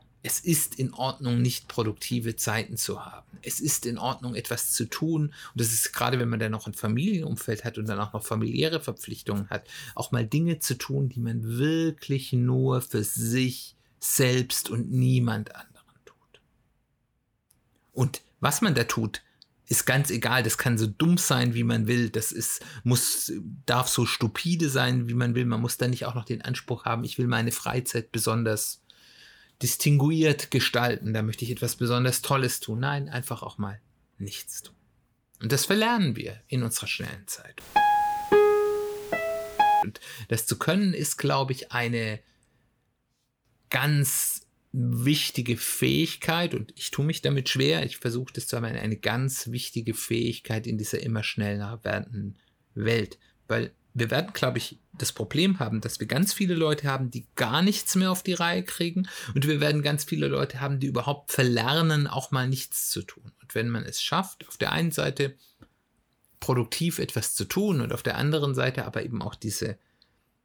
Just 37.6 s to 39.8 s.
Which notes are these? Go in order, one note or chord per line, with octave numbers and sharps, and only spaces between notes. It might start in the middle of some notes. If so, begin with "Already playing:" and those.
G#5
G#4
E5
G#5